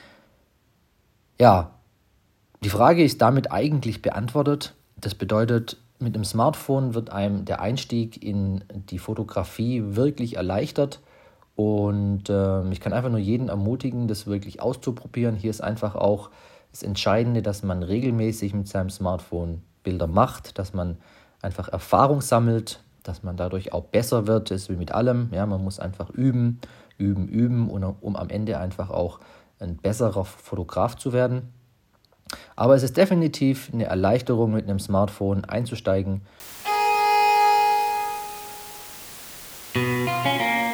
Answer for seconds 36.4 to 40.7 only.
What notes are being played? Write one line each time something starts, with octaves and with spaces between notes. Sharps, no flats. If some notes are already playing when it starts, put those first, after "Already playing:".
G#4 A#4
B2
F4
C#4
A#3